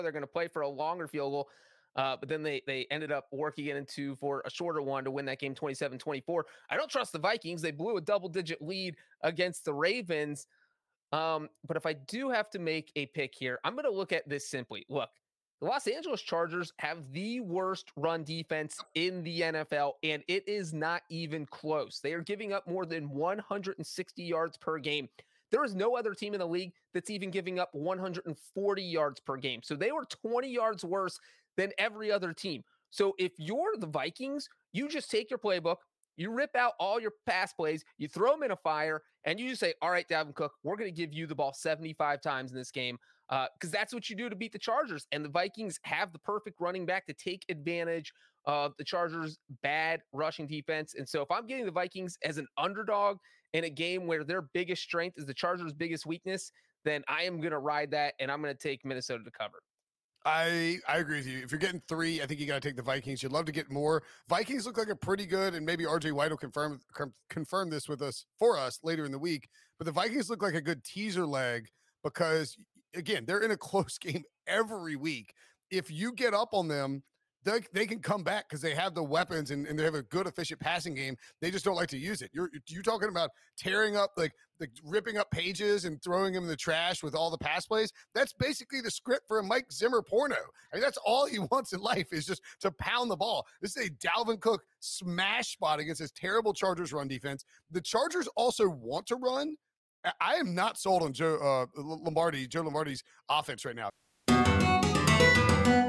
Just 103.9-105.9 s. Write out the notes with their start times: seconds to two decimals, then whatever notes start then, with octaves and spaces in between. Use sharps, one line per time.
104.28 B2
104.45 G2
104.60 F#4
104.83 G#4
104.95 D3
105.07 A3
105.20 B4
105.35 A2
105.49 G2
105.65 B3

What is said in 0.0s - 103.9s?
They're going to play for a longer field goal. Uh, but then they they ended up working it into for a shorter one to win that game 27-24. I don't trust the Vikings. They blew a double-digit lead against the Ravens. Um, but if I do have to make a pick here, I'm going to look at this simply. Look, the Los Angeles Chargers have the worst run defense in the NFL, and it is not even close. They are giving up more than 160 yards per game. There is no other team in the league that's even giving up 140 yards per game. So they were 20 yards worse than every other team. So if you're the Vikings, you just take your playbook, you rip out all your pass plays, you throw them in a fire, and you say, All right, Dalvin Cook, we're going to give you the ball 75 times in this game because uh, that's what you do to beat the Chargers. And the Vikings have the perfect running back to take advantage of the Chargers' bad rushing defense. And so if I'm getting the Vikings as an underdog in a game where their biggest strength is the Chargers' biggest weakness, then I am going to ride that and I'm going to take Minnesota to cover. I I agree with you. If you're getting three, I think you got to take the Vikings. You'd love to get more. Vikings look like a pretty good, and maybe RJ White will confirm confirm this with us for us later in the week. But the Vikings look like a good teaser leg because again, they're in a close game every week. If you get up on them, they, they can come back because they have the weapons and, and they have a good efficient passing game. They just don't like to use it. You're you talking about tearing up like the ripping up pages and throwing them in the trash with all the pass plays. That's basically the script for a Mike Zimmer porno. I mean, that's all he wants in life is just to pound the ball. This is a Dalvin Cook smash spot against this terrible Chargers run defense. The Chargers also want to run I am not sold on Joe uh, Lombardi, Joe Lombardi's offense right now.